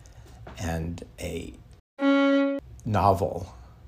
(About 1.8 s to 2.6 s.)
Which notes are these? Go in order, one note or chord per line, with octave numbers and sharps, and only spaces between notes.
C#4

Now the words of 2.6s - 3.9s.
novel